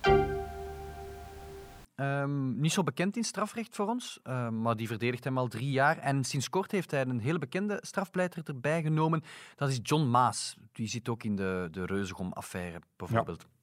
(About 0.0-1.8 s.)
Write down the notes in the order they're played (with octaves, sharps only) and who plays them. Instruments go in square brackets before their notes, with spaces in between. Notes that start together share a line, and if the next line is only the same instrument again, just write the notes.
[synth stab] G#1 D2 G4 F5 G5